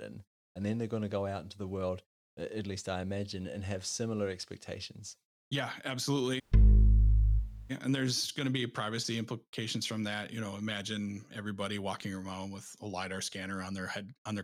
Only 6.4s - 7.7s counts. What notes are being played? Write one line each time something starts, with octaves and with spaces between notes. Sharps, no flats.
G#1